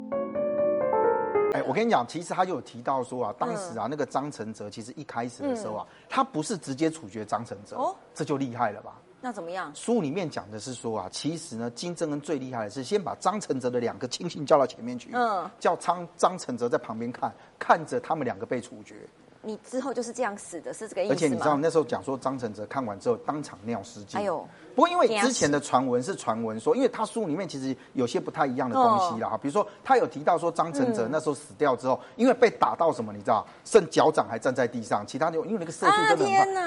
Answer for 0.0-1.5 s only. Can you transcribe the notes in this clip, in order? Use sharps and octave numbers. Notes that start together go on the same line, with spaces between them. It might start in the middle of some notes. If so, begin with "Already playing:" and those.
Already playing: A3 C4
C#5
D5
D5
C5
A4
A#4
G#4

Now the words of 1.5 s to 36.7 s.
哎，我跟你讲，其实他就有提到说啊，当时啊，那个张承泽其实一开始的时候啊，他不是直接处决张承泽，哦，这就厉害了吧？那怎么样？书里面讲的是说啊，其实呢，金正恩最厉害的是先把张承泽的两个亲信叫到前面去，嗯，叫张张承泽在旁边看，看着他们两个被处决。你之后就是这样死的，是这个意思而且你知道那时候讲说张承泽看完之后当场尿失禁。哎呦！不过因为之前的传闻是传闻说，因为他书里面其实有些不太一样的东西啦哈，比如说他有提到说张承泽那时候死掉之后，因为被打到什么你知道，剩脚掌还站在地上，其他就因为那个射速真的很快。